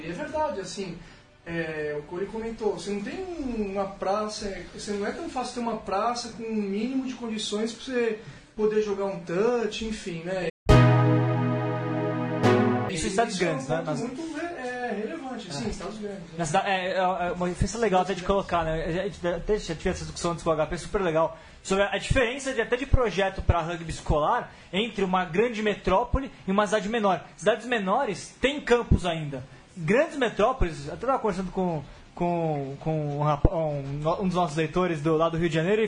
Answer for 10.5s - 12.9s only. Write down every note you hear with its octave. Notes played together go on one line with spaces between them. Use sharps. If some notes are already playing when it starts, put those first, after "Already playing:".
B2 E3 B3 D#4 G#4 D#5
A2 G#3 B3 F#4